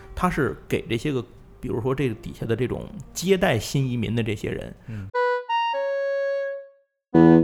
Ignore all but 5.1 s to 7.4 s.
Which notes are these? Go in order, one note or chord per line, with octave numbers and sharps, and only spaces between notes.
B4
A#5
C#5
E2 B3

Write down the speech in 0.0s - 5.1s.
他是给这些个。比如说，这个底下的这种接待新移民的这些人，嗯。